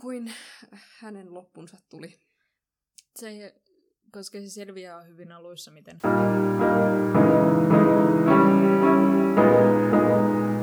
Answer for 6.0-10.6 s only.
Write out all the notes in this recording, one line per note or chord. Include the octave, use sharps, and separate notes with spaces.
A#2 G3 A#3 D#4
A#2 G3 A#3 D#4
C#3 E3 G#3 D#4
C#3 E3 G#3 D#4
G3 C#4 E4
G3 C#4 E4
A#2 G#3 B3 D#4
A#2 G#3 B3 D#4